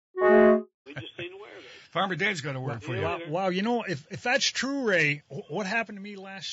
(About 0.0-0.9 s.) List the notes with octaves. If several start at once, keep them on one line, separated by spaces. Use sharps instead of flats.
G#3 A3 F#4 G#4